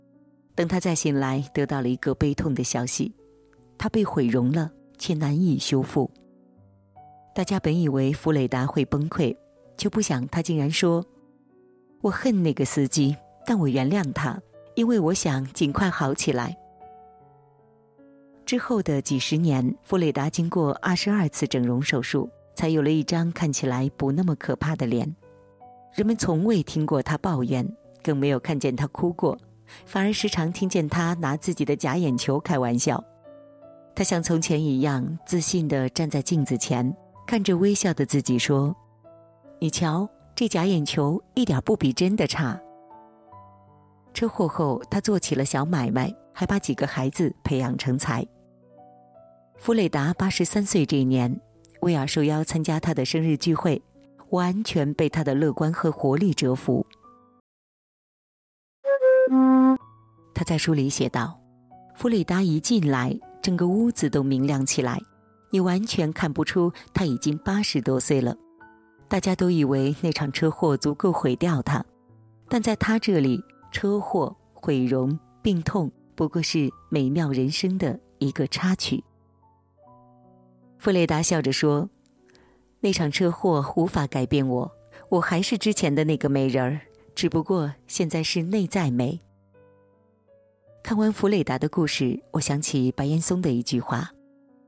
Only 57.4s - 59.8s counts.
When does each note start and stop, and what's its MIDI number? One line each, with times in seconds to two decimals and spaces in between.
58.85 58.95 73
59.00 59.29 72
59.29 59.72 60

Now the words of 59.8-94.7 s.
他在书里写道：“弗雷达一进来，整个屋子都明亮起来，你完全看不出他已经八十多岁了。大家都以为那场车祸足够毁掉他，但在他这里，车祸、毁容、病痛不过是美妙人生的一个插曲。”弗雷达笑着说：“那场车祸无法改变我，我还是之前的那个美人儿，只不过现在是内在美。”看完弗雷达的故事，我想起白岩松的一句话